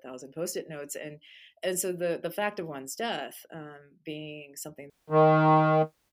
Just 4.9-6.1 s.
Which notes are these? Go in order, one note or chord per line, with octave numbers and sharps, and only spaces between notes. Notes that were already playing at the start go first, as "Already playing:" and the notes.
D#3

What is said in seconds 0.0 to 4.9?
thousand post-it notes. And and so the the fact of one's death um, being something